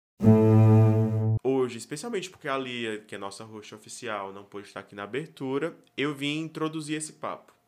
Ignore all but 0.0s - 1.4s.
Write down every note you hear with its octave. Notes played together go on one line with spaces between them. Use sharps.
A2